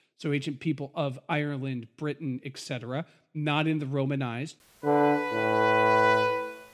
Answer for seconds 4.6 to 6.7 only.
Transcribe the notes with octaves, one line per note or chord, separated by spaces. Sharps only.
D3 B4
A2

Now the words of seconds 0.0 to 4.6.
So, ancient people of Ireland, Britain, etc not in the Romanized.